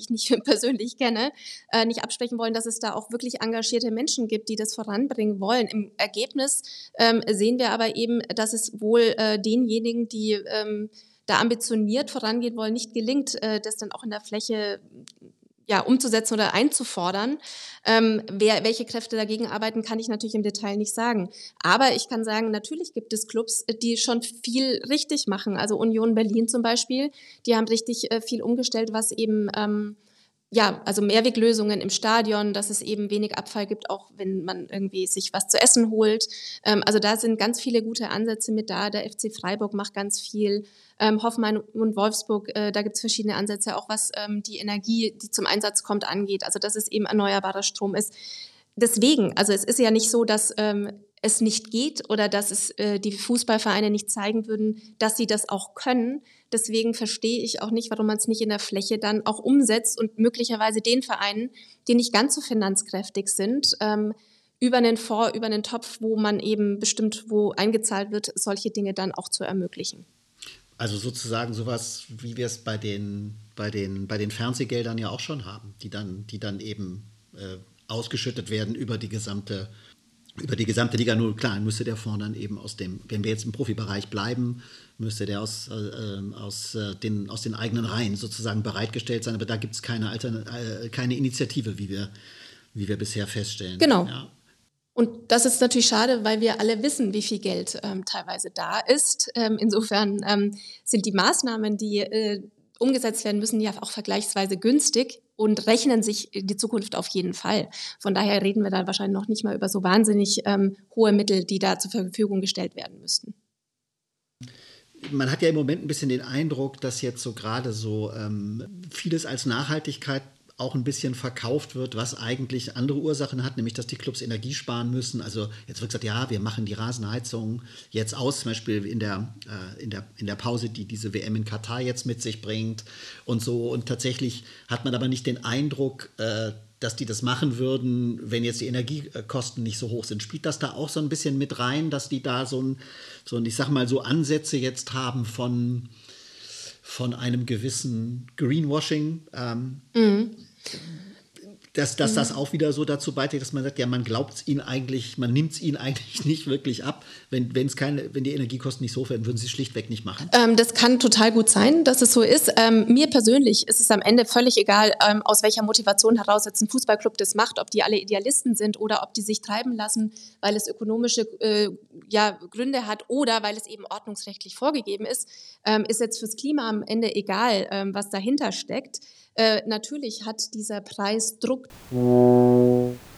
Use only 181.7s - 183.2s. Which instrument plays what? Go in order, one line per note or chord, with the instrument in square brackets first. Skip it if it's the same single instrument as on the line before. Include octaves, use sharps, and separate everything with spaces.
[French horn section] B2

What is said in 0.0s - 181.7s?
ich nicht persönlich kenne, äh, nicht absprechen wollen, dass es da auch wirklich engagierte Menschen gibt, die das voranbringen wollen. Im Ergebnis ähm, sehen wir aber eben, dass es wohl äh, denjenigen, die ähm, da ambitioniert vorangehen wollen, nicht gelingt, äh, das dann auch in der Fläche ja, umzusetzen oder einzufordern. Ähm, wer, welche Kräfte dagegen arbeiten, kann ich natürlich im Detail nicht sagen. Aber ich kann sagen, natürlich gibt es Clubs, die schon viel richtig machen. Also Union Berlin zum Beispiel, die haben richtig äh, viel umgestellt, was eben ähm, ja, also Mehrweglösungen im Stadion, dass es eben wenig Abfall gibt, auch wenn man irgendwie sich was zu essen holt. Ähm, also da sind ganz viele gute Ansätze mit da. Der FC Freiburg macht ganz viel. Ähm, Hoffmann und Wolfsburg, äh, da gibt es verschiedene Ansätze, auch was ähm, die Energie, die zum Einsatz kommt, angeht. Also dass es eben erneuerbarer Strom ist. Deswegen, also es ist ja nicht so, dass ähm, es nicht geht oder dass es äh, die Fußballvereine nicht zeigen würden, dass sie das auch können. Deswegen verstehe ich auch nicht, warum man es nicht in der Fläche dann auch umsetzt und möglicherweise den Vereinen, die nicht ganz so finanzkräftig sind, ähm, über einen Fonds, über einen Topf, wo man eben bestimmt, wo eingezahlt wird, solche Dinge dann auch zu ermöglichen. Also sozusagen sowas, wie wir es bei den, bei den, bei den Fernsehgeldern ja auch schon haben, die dann, die dann eben äh, ausgeschüttet werden über die gesamte über die gesamte Liga. Nur klar, müsste der Fonds dann eben aus dem, wenn wir jetzt im Profibereich bleiben, müsste der aus, äh, ähm, aus, äh, den, aus den eigenen Reihen sozusagen bereitgestellt sein. Aber da gibt es keine, äh, keine Initiative, wie wir, wie wir bisher feststellen. Genau. Ja. Und das ist natürlich schade, weil wir alle wissen, wie viel Geld ähm, teilweise da ist. Ähm, insofern ähm, sind die Maßnahmen, die äh, umgesetzt werden müssen, ja auch vergleichsweise günstig und rechnen sich die Zukunft auf jeden Fall. Von daher reden wir da wahrscheinlich noch nicht mal über so wahnsinnig ähm, hohe Mittel, die da zur Verfügung gestellt werden müssten. Man hat ja im Moment ein bisschen den Eindruck, dass jetzt so gerade so ähm, vieles als Nachhaltigkeit auch ein bisschen verkauft wird, was eigentlich andere Ursachen hat, nämlich dass die Clubs Energie sparen müssen. Also jetzt wird gesagt, ja, wir machen die Rasenheizung jetzt aus, zum Beispiel in der, äh, in der, in der Pause, die diese WM in Katar jetzt mit sich bringt und so. Und tatsächlich hat man aber nicht den Eindruck, äh, dass die das machen würden, wenn jetzt die Energiekosten nicht so hoch sind. Spielt das da auch so ein bisschen mit rein, dass die da so ein, so ein ich sag mal, so Ansätze jetzt haben von, von einem gewissen Greenwashing? Ähm, mhm dass, dass mhm. das auch wieder so dazu beiträgt, dass man sagt, ja, man glaubt es ihnen eigentlich, man nimmt es ihnen eigentlich nicht wirklich ab. Wenn, wenn's keine, wenn die Energiekosten nicht so hoch werden, würden sie es schlichtweg nicht machen. Ähm, das kann total gut sein, dass es so ist. Ähm, mir persönlich ist es am Ende völlig egal, ähm, aus welcher Motivation heraus jetzt ein Fußballclub das macht, ob die alle Idealisten sind oder ob die sich treiben lassen, weil es ökonomische äh, ja, Gründe hat oder weil es eben ordnungsrechtlich vorgegeben ist. Ähm, ist jetzt fürs Klima am Ende egal, ähm, was dahinter steckt. Äh, natürlich hat dieser Preisdruck,